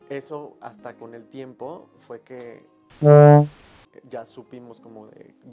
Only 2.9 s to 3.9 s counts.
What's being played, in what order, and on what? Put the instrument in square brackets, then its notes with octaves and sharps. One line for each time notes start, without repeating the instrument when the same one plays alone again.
[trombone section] D3